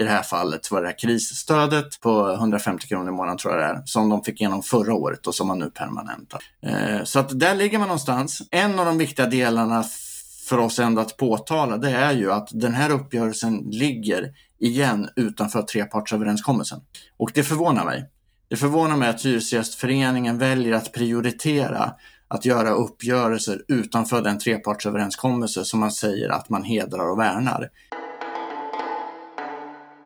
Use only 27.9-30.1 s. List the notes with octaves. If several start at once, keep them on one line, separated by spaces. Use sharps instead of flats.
E3
E3
F3
D3
F3
E3
D3